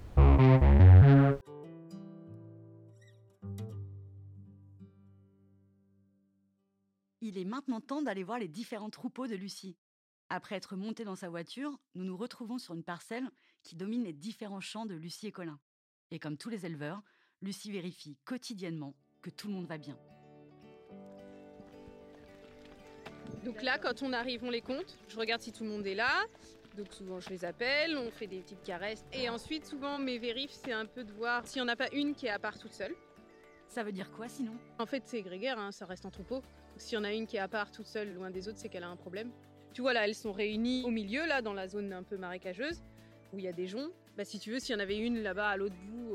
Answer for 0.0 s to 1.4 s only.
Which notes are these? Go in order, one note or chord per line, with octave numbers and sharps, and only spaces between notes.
C#2
C3
C#2
F#2
C#3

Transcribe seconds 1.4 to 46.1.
Il est maintenant temps d'aller voir les différents troupeaux de Lucie. Après être monté dans sa voiture, nous nous retrouvons sur une parcelle qui domine les différents champs de Lucie et Colin. Et comme tous les éleveurs, Lucie vérifie quotidiennement que tout le monde va bien. Donc là, quand on arrive, on les compte. Je regarde si tout le monde est là. Donc souvent, je les appelle, on fait des petites caresses. Et ensuite, souvent, mes vérifs, c'est un peu de voir s'il n'y en a pas une qui est à part toute seule. Ça veut dire quoi sinon? En fait, c'est grégaire, hein, ça reste en troupeau. S'il y en a une qui est à part toute seule, loin des autres, c'est qu'elle a un problème. Tu vois, là, elles sont réunies au milieu, là, dans la zone un peu marécageuse, où il y a des joncs. Bah, si tu veux, s'il y en avait une là-bas à l'autre bout,